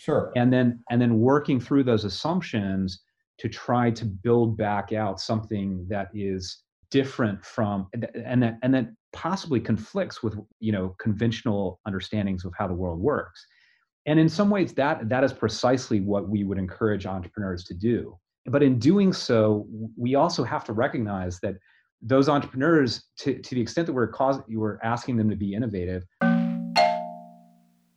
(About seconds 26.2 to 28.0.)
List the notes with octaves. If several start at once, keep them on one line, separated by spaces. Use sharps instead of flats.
F3 A#3
D#5 F5 G5 A5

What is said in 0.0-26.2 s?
sure and then and then working through those assumptions to try to build back out something that is different from and that and that possibly conflicts with you know conventional understandings of how the world works. And in some ways that that is precisely what we would encourage entrepreneurs to do. But in doing so we also have to recognize that those entrepreneurs to, to the extent that we're causing we're asking them to be innovative